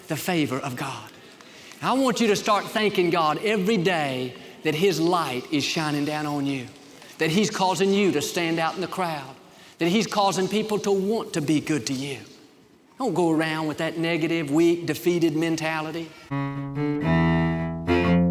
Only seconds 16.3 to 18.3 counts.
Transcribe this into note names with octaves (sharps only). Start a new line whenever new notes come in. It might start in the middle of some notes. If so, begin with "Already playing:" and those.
Already playing: C#3
D3
E2 E3
F2 F3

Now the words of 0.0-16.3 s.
The favor of God. I want you to start thanking God every day that His light is shining down on you, that He's causing you to stand out in the crowd, that He's causing people to want to be good to you. Don't go around with that negative, weak, defeated mentality.